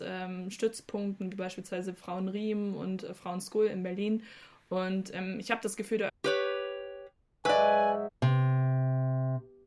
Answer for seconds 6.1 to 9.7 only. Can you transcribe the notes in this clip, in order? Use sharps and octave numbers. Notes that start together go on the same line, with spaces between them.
G4 B4 C#5
G#2 F#3 B4 D5 E5 G#5
C3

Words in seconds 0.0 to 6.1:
ähm, Stützpunkten, wie beispielsweise Frauenriem und äh, Frauenschool in Berlin. Und ähm, ich habe das Gefühl, da